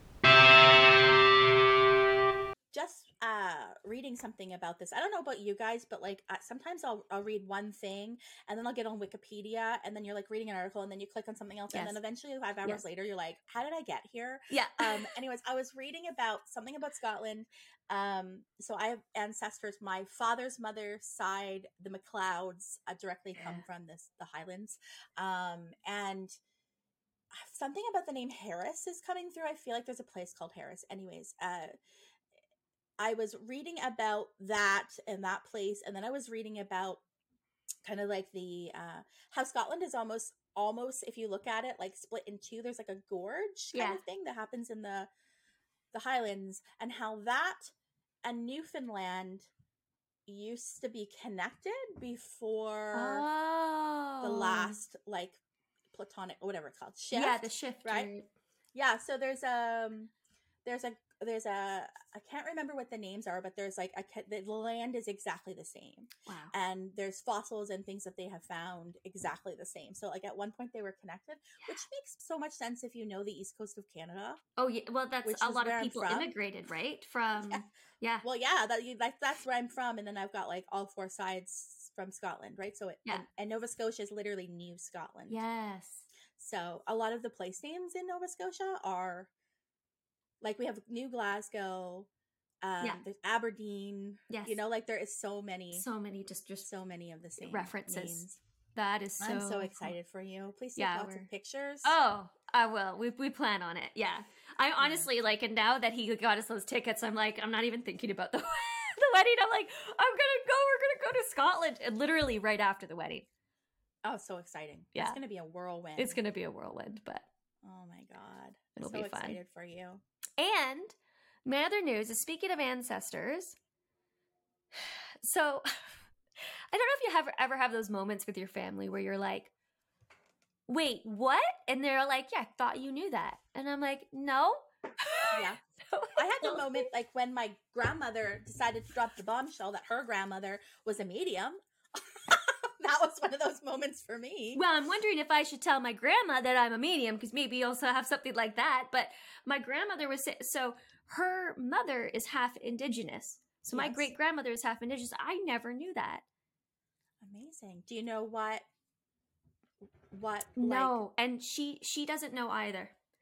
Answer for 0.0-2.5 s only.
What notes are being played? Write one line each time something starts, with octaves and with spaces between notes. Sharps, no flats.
G4 E5